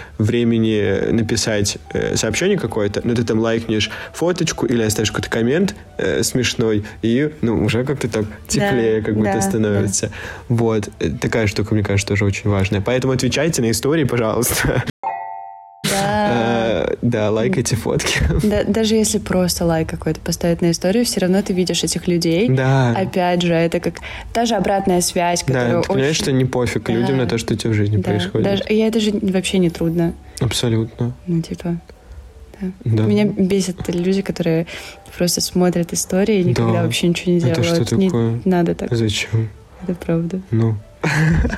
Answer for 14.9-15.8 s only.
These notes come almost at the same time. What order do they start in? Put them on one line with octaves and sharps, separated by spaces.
G5 A5 F5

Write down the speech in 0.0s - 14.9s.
времени написать э, сообщение какое-то, но ты там лайкнешь фоточку или оставишь какой-то коммент э, смешной, и, ну, уже как-то так теплее да, как будто да, становится. Да. Вот. Э, такая штука, мне кажется, тоже очень важная. Поэтому отвечайте на истории, пожалуйста.